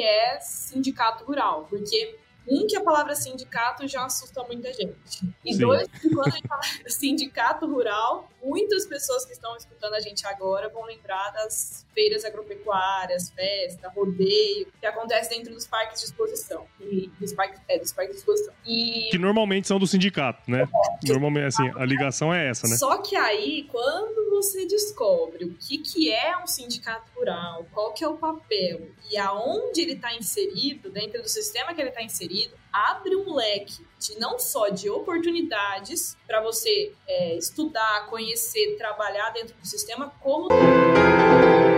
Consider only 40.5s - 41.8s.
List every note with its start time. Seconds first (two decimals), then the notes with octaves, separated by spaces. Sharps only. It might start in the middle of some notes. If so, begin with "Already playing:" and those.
Already playing: F2 A4 B4 C5
40.60 C3 E3
40.95 F2 G#4 A#4
41.07 G#4
41.19 G4 A4
41.30 C3 E3
41.42 G4 A4